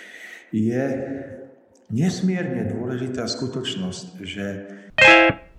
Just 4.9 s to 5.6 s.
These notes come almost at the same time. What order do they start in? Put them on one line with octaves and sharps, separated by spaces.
D#5 C5 G#5 E4 F5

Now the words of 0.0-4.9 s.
je nesmierne dôležitá skutočnosť, že